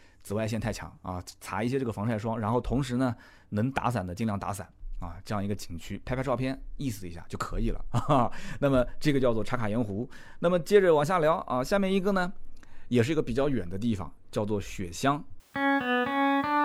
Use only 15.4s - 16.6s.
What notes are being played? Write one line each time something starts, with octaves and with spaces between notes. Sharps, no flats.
C#4
B3
C#4
D4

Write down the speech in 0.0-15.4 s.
紫外线太强啊，擦一些这个防晒霜，然后同时呢，能打伞的尽量打伞啊，这样一个景区拍拍照片，意思一下就可以了。那么这个叫做茶卡盐湖，那么接着往下聊啊，下面一个呢，也是一个比较远的地方，叫做雪乡。